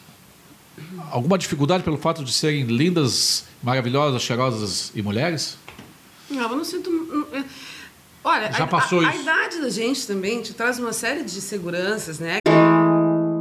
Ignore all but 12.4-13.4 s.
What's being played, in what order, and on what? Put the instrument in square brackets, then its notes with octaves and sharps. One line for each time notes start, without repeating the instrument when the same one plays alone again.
[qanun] E3 G#3 A3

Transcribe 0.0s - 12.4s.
alguma dificuldade pelo fato de serem lindas, maravilhosas, cheirosas e mulheres? Não, eu não sinto. não, é- Olha, Já a, passou a, a isso? idade da gente também te traz uma série de seguranças, né?